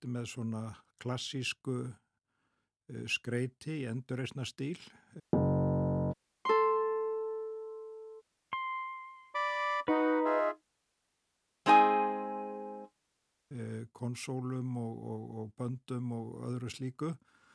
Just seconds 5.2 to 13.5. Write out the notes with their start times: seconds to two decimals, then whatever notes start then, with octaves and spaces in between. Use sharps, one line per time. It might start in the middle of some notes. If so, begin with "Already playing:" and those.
5.33 F#1
6.45 A4 C6
8.53 C6
9.35 D5 B5 D6
9.88 D#4 F#4 B4 F#5
10.25 F4 G#4 E5
11.66 G#3 C4 D#4 G#4 G#5